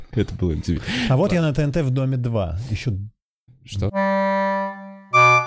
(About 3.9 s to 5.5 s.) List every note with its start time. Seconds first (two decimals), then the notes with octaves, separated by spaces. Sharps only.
3.93 G3
5.14 B2 D6